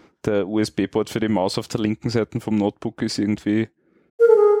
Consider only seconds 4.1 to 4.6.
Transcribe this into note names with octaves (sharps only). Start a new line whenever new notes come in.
A#4
A4
G#4